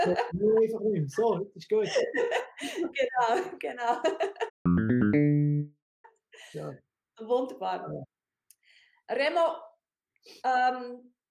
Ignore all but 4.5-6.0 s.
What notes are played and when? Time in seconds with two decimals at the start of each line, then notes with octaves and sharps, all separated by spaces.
4.66 F2
4.78 A2
4.89 B2
5.01 G#2
5.13 D3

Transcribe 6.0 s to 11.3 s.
Ja. Wunderbar. Ja. Remo, ähm,